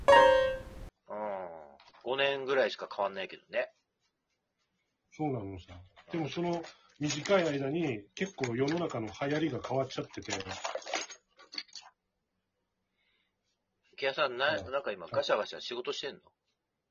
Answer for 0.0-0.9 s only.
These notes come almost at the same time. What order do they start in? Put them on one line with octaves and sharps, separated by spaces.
C#5 A#5 C5 C6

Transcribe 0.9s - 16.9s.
うん。5年ぐらいしか変わんないけどね。そうなのさ。でもその短い間に結構世の中の流行りが変わっちゃってて、池谷さん、な、うんなんか今ガシャガシャ仕事してんの？